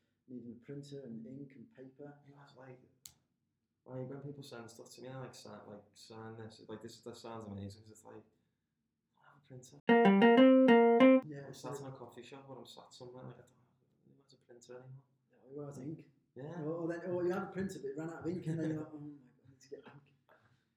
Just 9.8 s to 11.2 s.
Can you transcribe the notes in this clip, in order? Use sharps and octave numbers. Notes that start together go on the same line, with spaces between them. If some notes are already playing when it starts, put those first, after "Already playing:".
A#3
G3
A#3
C4
A#3
C4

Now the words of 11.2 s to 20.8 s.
Yeah, I'm sat in a coffee shop or I'm sat somewhere. Like I don't have, a printer anymore? Yeah, who has ink? Yeah. Or, then, or you have a printer but it ran out of ink and then you're like, oh my god, I need to get ink.